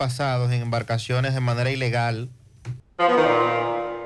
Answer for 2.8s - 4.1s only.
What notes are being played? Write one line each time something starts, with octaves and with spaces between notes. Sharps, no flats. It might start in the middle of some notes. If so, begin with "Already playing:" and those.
F3
B3
D#3
A#2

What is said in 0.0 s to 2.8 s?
pasados en embarcaciones de manera ilegal